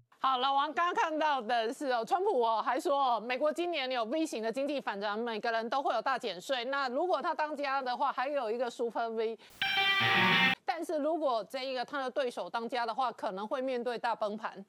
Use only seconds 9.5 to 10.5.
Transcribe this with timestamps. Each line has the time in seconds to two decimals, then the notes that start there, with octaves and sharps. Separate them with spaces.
9.62 G5
9.77 G4
10.00 A#2
10.15 F#3
10.33 C4